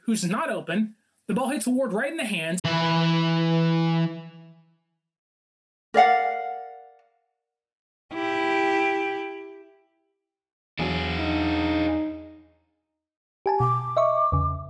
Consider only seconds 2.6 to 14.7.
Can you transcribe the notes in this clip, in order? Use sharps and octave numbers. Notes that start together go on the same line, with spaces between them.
E3 B5
A#4 D5 F5 F#5
E4 G4
E2 F#3 D4 G#4
D#4
G4 G#5 A5
B2 D6
D#5 E5 C#6
E2 C#3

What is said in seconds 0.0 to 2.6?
who's not open. The ball hits Ward right in the hands